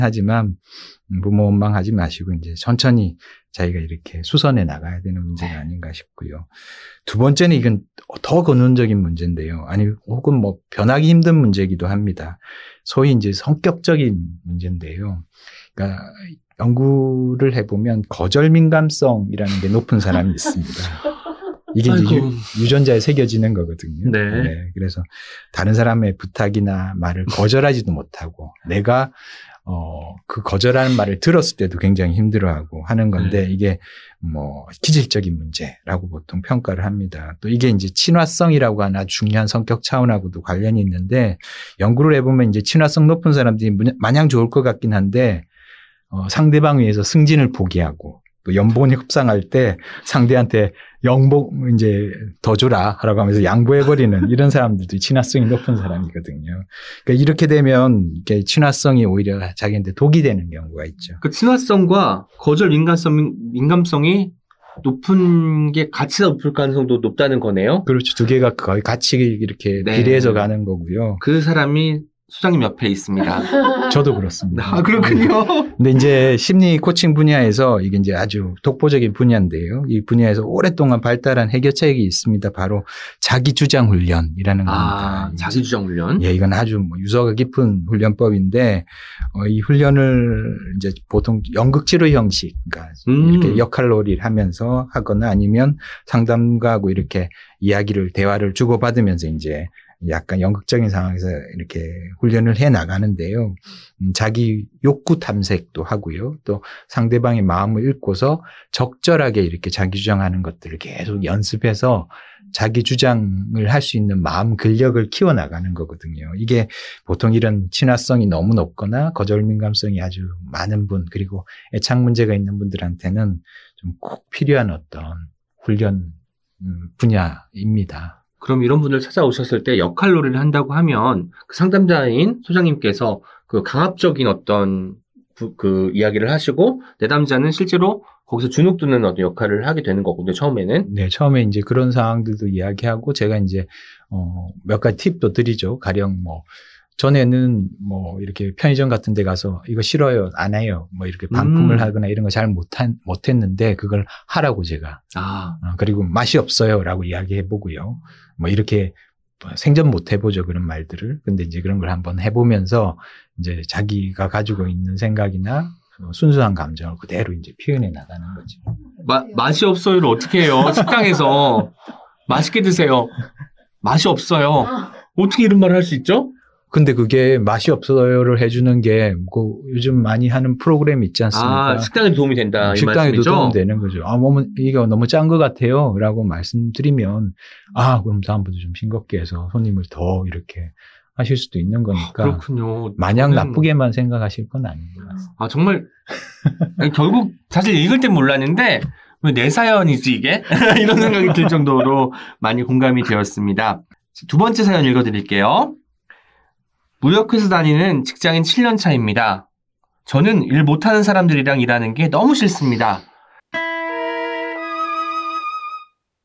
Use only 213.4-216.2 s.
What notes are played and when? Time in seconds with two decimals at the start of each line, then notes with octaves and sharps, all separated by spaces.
213.54 E4
213.90 A#4
214.60 D#6